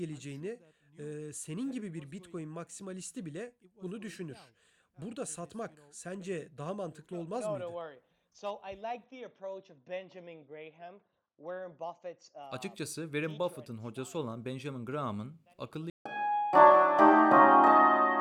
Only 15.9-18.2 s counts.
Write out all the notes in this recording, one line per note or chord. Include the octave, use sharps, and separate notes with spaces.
G#5
F#3 D4 E4
A3 D#4 G4
F#3 C#4 F4 D#5
D#5 A5